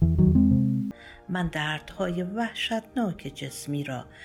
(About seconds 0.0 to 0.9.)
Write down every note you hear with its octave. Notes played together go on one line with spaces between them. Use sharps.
E2 E3
D#3 F#3
E2
G#3 C4
C3